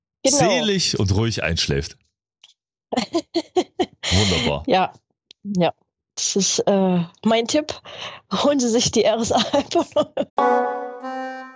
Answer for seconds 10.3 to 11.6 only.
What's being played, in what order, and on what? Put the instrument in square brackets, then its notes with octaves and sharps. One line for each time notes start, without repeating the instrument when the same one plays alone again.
[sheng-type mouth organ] B3 [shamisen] C#4
[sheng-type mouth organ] C4